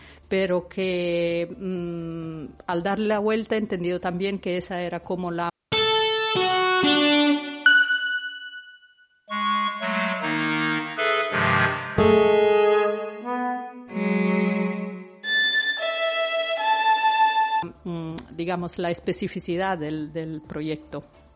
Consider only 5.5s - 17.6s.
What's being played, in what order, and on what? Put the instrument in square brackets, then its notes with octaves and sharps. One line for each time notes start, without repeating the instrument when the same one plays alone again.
[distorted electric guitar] A4
F#4
D4
[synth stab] F#6
[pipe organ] G#3 C#6
F#3 G#3 A3
D#3 A#3 D#4
G#4 A4 B4 E5
G2 C3 D#3 F3 G#3
[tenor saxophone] G#3 [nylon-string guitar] A3
[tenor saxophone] B3
[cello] F#3 G#3
[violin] A6
E5
A5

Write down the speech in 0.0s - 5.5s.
pero que mmm, al darle la vuelta he entendido también que esa era como la,